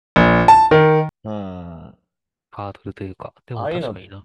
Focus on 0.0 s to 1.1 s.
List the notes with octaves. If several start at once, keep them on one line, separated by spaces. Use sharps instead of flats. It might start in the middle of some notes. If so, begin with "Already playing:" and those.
A#1
A5
D#3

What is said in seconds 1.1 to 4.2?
うん。あハードルというか。でもあいうのっ確かにな。